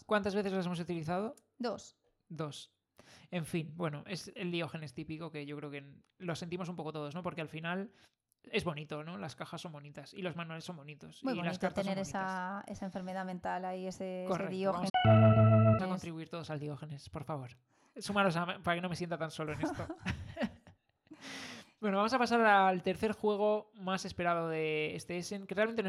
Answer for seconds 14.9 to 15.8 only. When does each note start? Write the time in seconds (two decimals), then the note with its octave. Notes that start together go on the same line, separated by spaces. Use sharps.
14.94 F#5
15.05 A2 E5
15.36 A2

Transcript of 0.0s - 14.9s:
¿Cuántas veces las hemos utilizado? Dos. Dos. En fin, bueno, es el diógenes típico que yo creo que lo sentimos un poco todos, ¿no? Porque al final es bonito, ¿no? Las cajas son bonitas y los manuales son bonitos. Muy y las bonito cartas tener son esa, esa enfermedad mental ahí, ese, diógenes.